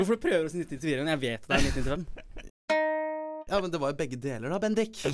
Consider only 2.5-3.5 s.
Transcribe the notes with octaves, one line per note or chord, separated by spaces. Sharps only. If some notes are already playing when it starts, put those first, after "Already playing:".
D#4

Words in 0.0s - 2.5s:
hvorfor du prøver å si 1994 men jeg vet det er 1995.